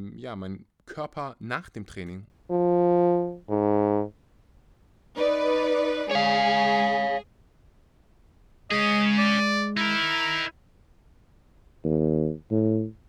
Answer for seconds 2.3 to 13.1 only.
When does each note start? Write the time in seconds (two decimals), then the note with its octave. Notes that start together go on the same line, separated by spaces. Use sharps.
2.51 F3
3.50 G#2
5.17 D#4 B4 D5
6.11 G#3 G#4 C#5 F5
8.71 G#3 C#4 G#4 D#5
9.18 D5
9.77 D#4 E4 A#4
11.84 D#2
12.51 A2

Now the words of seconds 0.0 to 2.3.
ja, meinen Körper nach dem Training